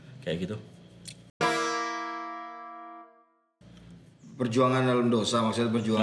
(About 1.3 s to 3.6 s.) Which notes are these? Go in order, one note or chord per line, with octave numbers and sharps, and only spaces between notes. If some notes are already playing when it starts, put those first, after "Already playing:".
A#3 E4